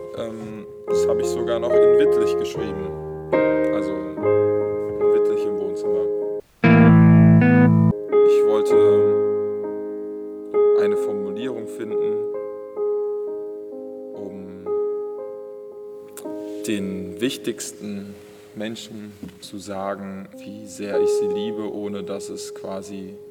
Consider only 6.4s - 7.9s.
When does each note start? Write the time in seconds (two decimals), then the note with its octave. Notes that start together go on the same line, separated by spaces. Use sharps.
6.64 A2 E3 A#3
7.41 B3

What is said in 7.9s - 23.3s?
Ich wollte eine Formulierung finden, um den wichtigsten Menschen zu sagen, wie sehr ich sie liebe, ohne dass es quasi